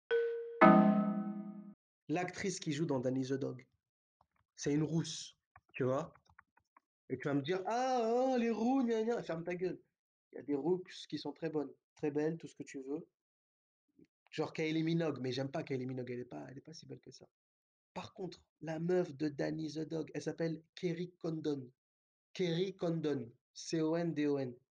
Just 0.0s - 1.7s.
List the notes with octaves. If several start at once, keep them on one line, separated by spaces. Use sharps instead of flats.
A#4
F3 G3 G#3 B3 C#4 E4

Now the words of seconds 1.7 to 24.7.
l'actrice qui joue dans Danny the Dog, c'est une rousse, tu vois? Et tu vas me dire: «Ah, oh, les roux, gna gna». Ferme ta gueule. Il y a des rousses qui sont très bonnes, très belles, tout ce que tu veux. Genre Kylie Minogue, mais j'aime pas Kylie Minogue, elle est pas pas si belle que ça. Par contre, la meuf de Danny the Dog, elle s'appelle Kerry Condon. Kerry Condon, C-O-N-D-O-N,